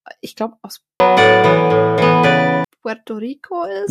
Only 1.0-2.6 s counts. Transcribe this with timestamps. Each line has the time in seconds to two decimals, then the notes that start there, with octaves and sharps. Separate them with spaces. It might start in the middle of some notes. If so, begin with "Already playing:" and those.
Already playing: F#3 B3
1.17 A2 D5 F#5
1.44 E3 B3
1.70 A2
1.98 E3 B3
2.23 C#3 B4 D5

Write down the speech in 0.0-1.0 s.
ich glaube, aus